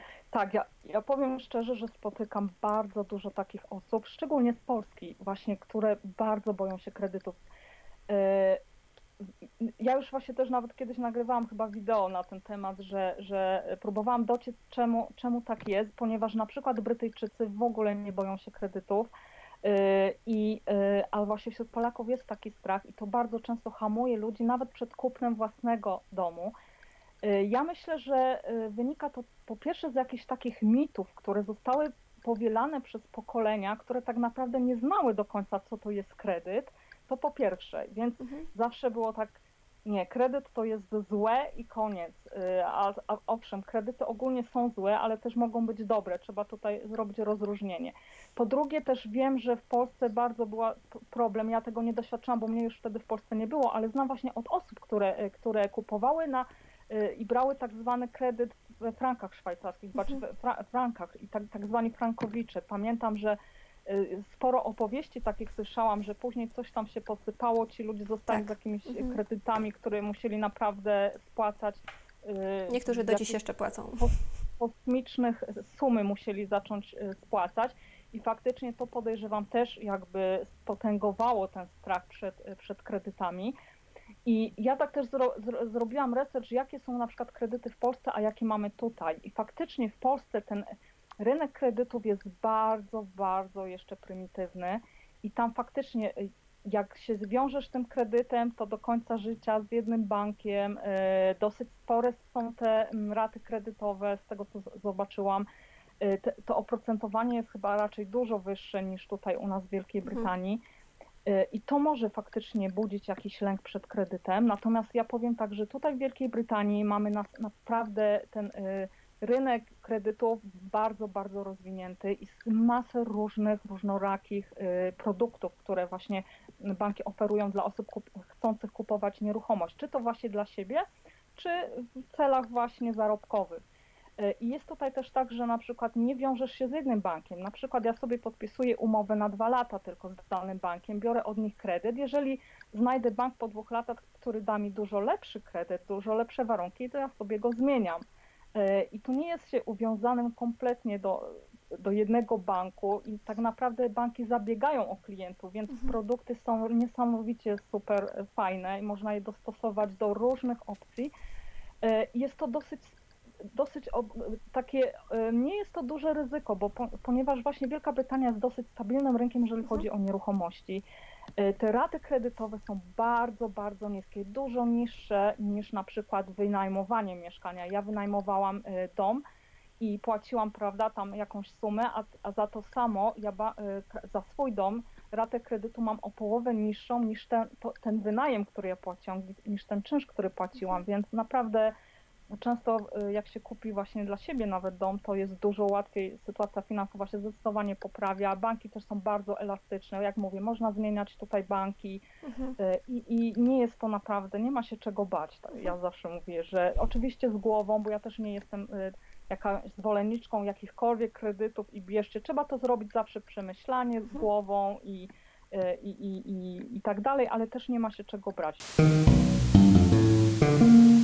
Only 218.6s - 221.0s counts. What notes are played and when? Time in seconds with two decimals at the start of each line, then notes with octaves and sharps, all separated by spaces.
218.79 D#3
219.07 B1
219.54 G2
219.75 F2
219.92 A2
220.42 D3
220.61 A#3